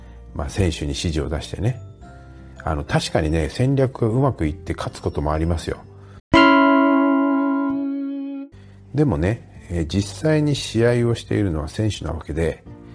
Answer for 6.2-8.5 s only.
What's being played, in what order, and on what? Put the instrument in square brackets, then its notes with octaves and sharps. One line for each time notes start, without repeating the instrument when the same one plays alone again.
[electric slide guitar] C#4 [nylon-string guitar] E4 [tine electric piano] B5 C6 F6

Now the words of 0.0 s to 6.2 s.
まあ、選手に指示を出してね。あの、確かにね、戦略がうまくいって勝つこともありますよ。